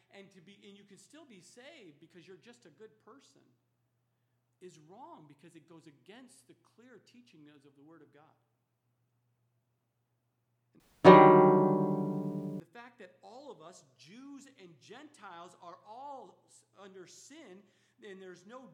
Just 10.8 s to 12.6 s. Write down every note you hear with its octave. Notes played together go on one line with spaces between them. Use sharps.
D3 D#3 F#3 G3